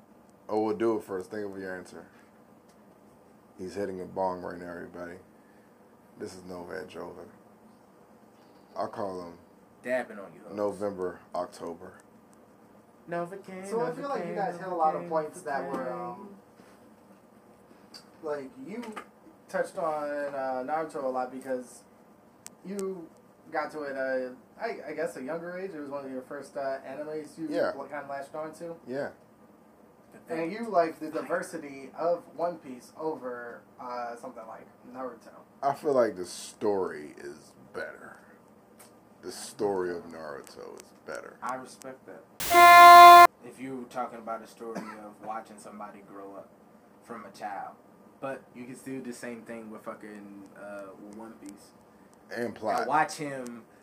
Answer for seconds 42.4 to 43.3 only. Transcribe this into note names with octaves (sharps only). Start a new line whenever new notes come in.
F4